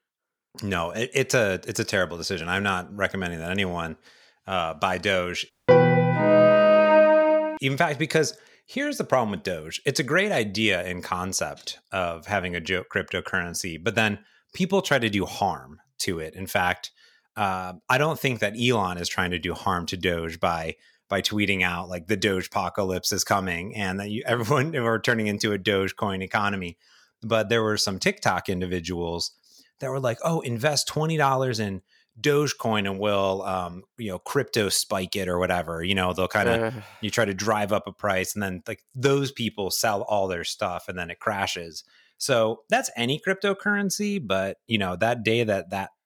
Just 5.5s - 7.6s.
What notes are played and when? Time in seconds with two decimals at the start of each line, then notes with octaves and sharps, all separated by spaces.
5.69 B2 E3 B4 G5
6.20 G#3 D#4